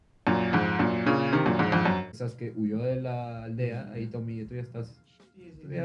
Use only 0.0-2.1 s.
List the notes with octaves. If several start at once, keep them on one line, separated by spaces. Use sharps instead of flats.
F#2 A#2
F2 G#2
F#2 A#2
A#2 C#3
C3 D#3
F#2 A#2
F2 G#2
F2 G#2
F#2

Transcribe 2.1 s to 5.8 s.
Sasuke huyó de la aldea. Ahí, Tommy, tú ya estás, ya